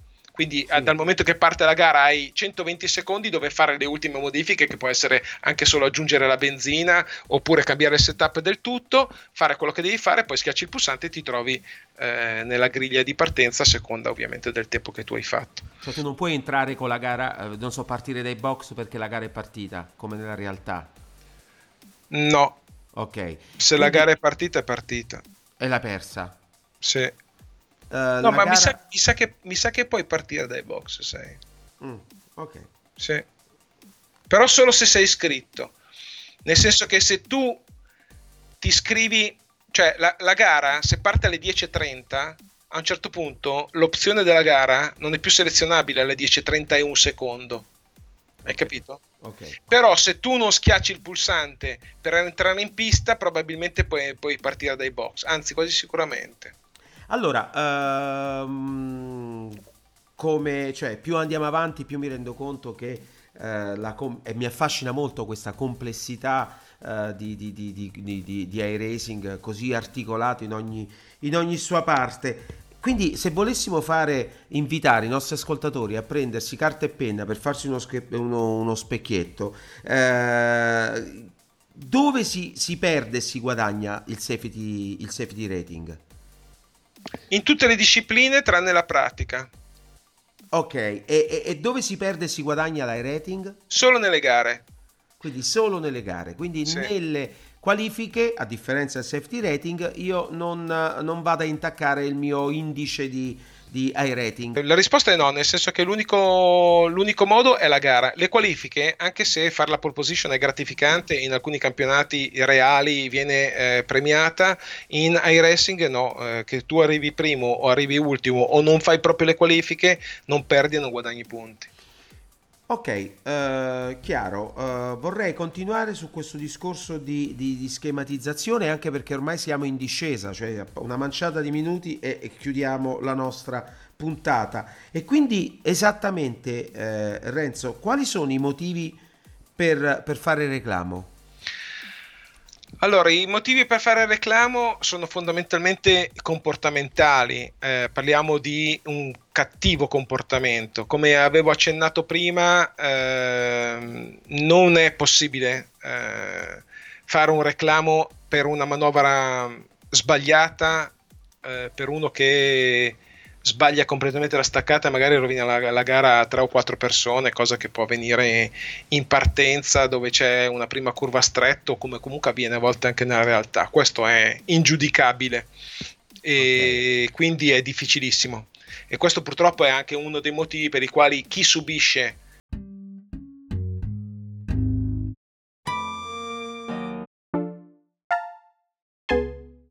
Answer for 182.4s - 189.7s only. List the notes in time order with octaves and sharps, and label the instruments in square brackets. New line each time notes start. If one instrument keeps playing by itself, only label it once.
[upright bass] G3
C#4
F#2
G#2
G#1 D#2
[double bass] F2 A3 [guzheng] B5 [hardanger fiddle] D6
[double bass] A#3
[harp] D#2 F#3 D#5
[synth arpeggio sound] F3 D4 F4 A4
F5 A5 A#5
C#2 B3 G#4 G#5 A5 C6